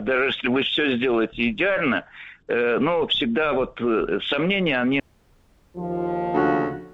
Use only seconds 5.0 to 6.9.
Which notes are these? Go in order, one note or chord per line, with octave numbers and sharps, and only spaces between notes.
D#2 F3
D2 C#3 F#4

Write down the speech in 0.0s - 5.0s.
Даже если вы все сделаете идеально, э, но всегда вот сомнения, они